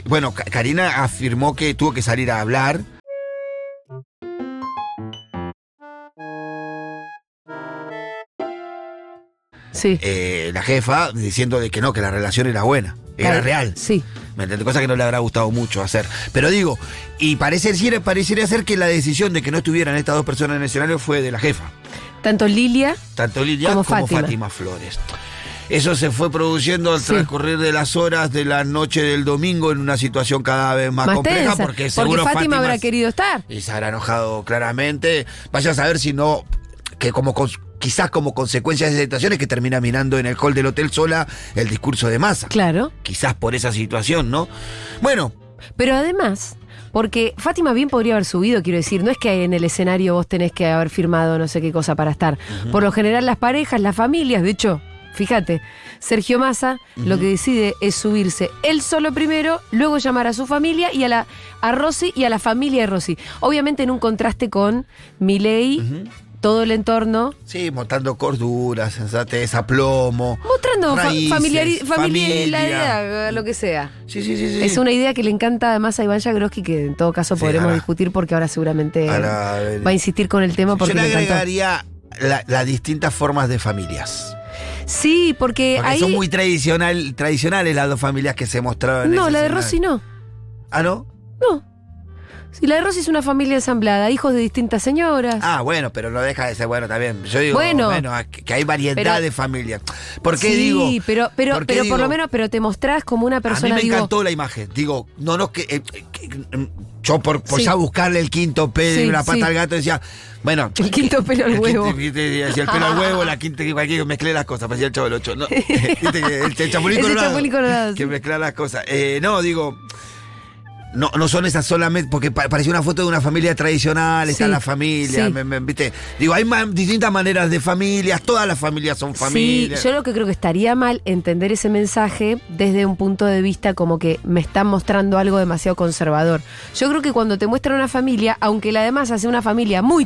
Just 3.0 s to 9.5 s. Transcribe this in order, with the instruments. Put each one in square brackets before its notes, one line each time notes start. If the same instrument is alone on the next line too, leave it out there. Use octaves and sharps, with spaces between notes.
[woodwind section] C#5
C3
[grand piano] F4
C4
C6
G#5
A2
F#7
F2
[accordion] D4
[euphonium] D#3 [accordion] G#5
[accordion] C3 E4 A#4 [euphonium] D#3
[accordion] A4 E5
[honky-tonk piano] F4 E5 F5 G5